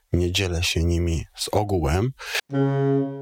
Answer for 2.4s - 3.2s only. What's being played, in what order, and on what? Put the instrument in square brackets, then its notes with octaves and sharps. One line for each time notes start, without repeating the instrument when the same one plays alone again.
[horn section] C#3